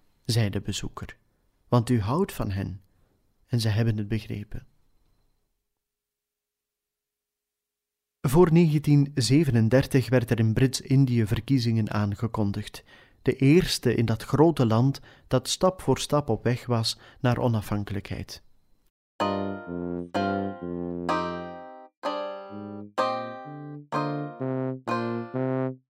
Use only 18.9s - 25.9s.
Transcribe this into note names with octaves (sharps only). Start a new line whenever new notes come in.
G2 D4 F4 A#4 D#5
F2
G2 F3 C4 F4 C5 F5
F2
C4 D#4 G4
G3 D4 G#4 C5
G#2
A#2 C4 G4 C5 D#5
D3
D3 A#3 F4 C5 D#5
C3
A#2 D4 F4 C5
C3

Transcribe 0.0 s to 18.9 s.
zei de bezoeker, want u houdt van hen en ze hebben het begrepen. Voor 1937 werd er in Brits-Indië verkiezingen aangekondigd de eerste in dat grote land dat stap voor stap op weg was naar onafhankelijkheid.